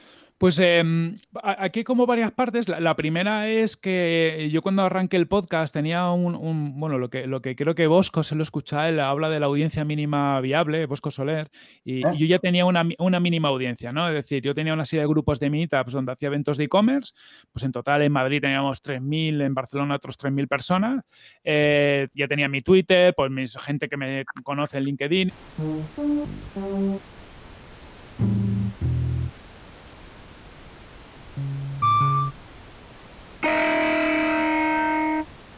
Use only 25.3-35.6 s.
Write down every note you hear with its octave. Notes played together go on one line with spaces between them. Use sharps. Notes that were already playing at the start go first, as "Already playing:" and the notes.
D#3
D4
G1
G3
E1 A2 G3
E2 B2
C#3
A2 D6
C#3
D#4 D#5 E5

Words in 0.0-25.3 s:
Pues em, aquí como varias partes. La, primera es que yo cuando arranqué el podcast tenía un, bueno, lo que, lo que creo que Bosco se lo escucha, él habla de la audiencia mínima viable, Bosco Soler, y, ah. yo ya tenía una, mínima audiencia, ¿no? Es decir, yo tenía una serie de grupos de meetups donde hacía eventos de e-commerce, pues en total en Madrid teníamos 3.000, en Barcelona otros 3.000 personas, eh, ya tenía mi Twitter, pues mi gente que me conoce en LinkedIn.